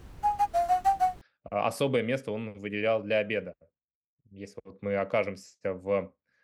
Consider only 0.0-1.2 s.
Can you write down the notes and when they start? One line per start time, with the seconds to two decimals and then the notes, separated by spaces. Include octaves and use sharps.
0.23 G#5
0.39 G#5
0.53 F5
0.69 F#5
0.85 G5
1.00 F#5